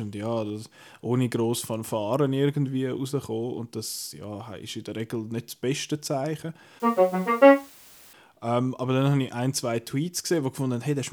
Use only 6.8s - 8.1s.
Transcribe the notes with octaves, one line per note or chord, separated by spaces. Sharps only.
A#3
F#3
F#3
A#3
C#4